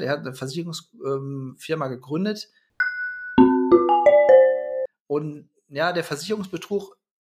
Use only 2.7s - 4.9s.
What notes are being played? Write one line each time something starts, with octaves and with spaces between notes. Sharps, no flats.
F#6
C4
F4
G#5
D5
C5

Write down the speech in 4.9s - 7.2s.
und ja, der Versicherungsbetrug